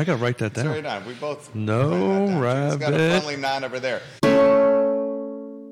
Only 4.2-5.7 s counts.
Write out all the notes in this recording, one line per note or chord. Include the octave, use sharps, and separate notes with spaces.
A3 C#4 A4 C#5